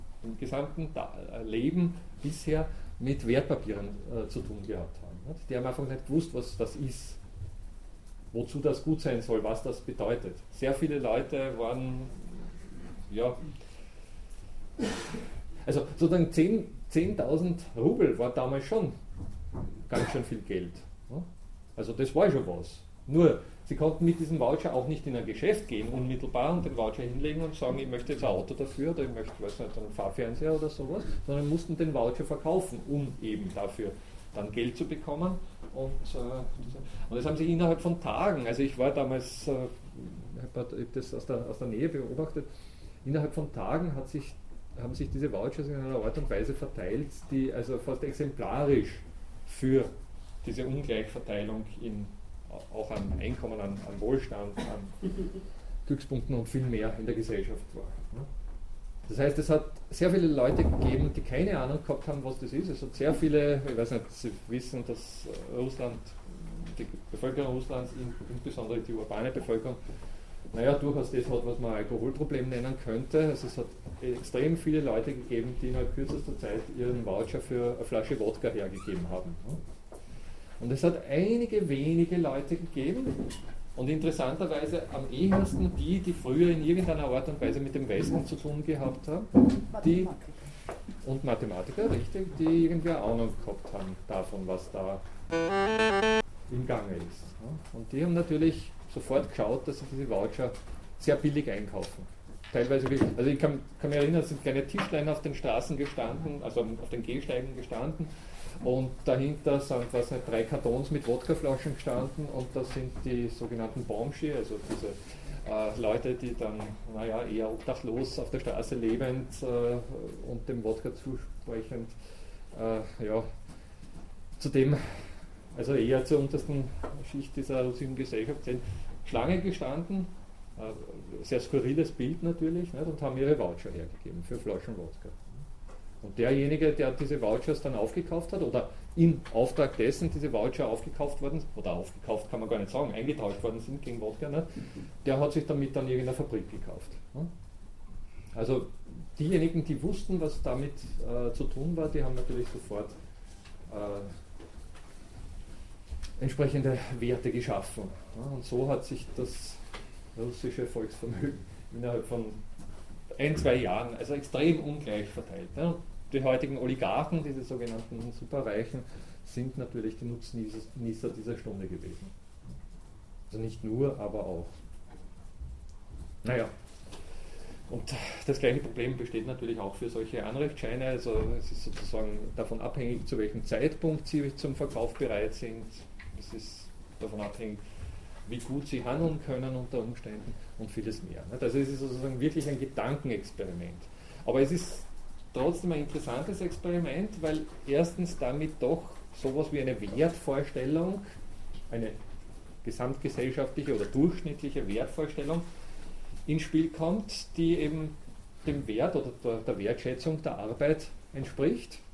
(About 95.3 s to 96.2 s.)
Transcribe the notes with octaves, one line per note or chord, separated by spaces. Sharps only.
E3
G3
A3
A3
G3
A3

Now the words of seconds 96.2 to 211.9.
im Gange ist. Und die haben natürlich sofort geschaut, dass sie diese Voucher sehr billig einkaufen. Teilweise, also ich kann, kann mich erinnern, es sind kleine Tischlein auf den Straßen gestanden, also auf den Gehsteigen gestanden und dahinter sind was nicht, drei Kartons mit Wodkaflaschen gestanden und das sind die sogenannten Bombschi, also diese äh, Leute, die dann, naja, eher obdachlos auf der Straße lebend äh, und dem Wodka zusprechend, äh, ja, zudem, also eher zur untersten Schicht dieser russischen Gesellschaft sind, Schlange gestanden, äh, sehr skurriles Bild natürlich, nicht, und haben ihre Voucher hergegeben für Flaschen Wodka. Und derjenige, der diese Vouchers dann aufgekauft hat oder in Auftrag dessen diese Voucher aufgekauft worden oder aufgekauft kann man gar nicht sagen, eingetauscht worden sind gegen Wodka, ne, der hat sich damit dann irgendeine Fabrik gekauft. Ne. Also diejenigen, die wussten, was damit äh, zu tun war, die haben natürlich sofort äh, entsprechende Werte geschaffen. Ja, und so hat sich das russische Volksvermögen innerhalb von ein, zwei Jahren also extrem ungleich verteilt. Ja die heutigen Oligarchen, diese sogenannten Superreichen, sind natürlich die Nutznießer dieser Stunde gewesen. Also nicht nur, aber auch. Naja. Und das gleiche Problem besteht natürlich auch für solche Anrechtsscheine. Also es ist sozusagen davon abhängig, zu welchem Zeitpunkt sie zum Verkauf bereit sind. Es ist davon abhängig, wie gut sie handeln können unter Umständen und vieles mehr. Also es ist sozusagen wirklich ein Gedankenexperiment. Aber es ist trotzdem ein interessantes Experiment, weil erstens damit doch sowas wie eine Wertvorstellung, eine gesamtgesellschaftliche oder durchschnittliche Wertvorstellung ins Spiel kommt, die eben dem Wert oder der, Wertschätzung der Arbeit entspricht.